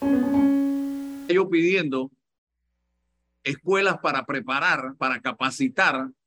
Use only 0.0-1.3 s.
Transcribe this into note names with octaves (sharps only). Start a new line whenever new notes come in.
C#4
B3
C#4
C#4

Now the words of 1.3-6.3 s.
yo pidiendo escuelas para preparar, para capacitar